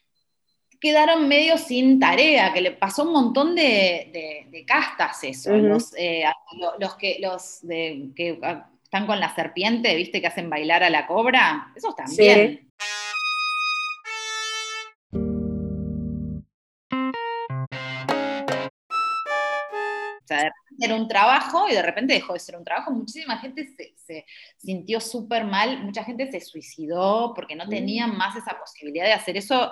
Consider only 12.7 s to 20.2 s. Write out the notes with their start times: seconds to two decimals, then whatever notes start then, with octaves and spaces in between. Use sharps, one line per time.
12.80 G#3
13.12 D#6
14.06 A4
15.13 G#1 D#2 G3 A#3
16.92 C4
17.14 A#4
17.50 C3
17.72 C3 C5
18.09 A3 C#4 D#4 G#4 F#5
18.48 C#3 C4 E4 C5 D#5
18.91 E6
19.27 D5 G#5
19.71 G#4 A5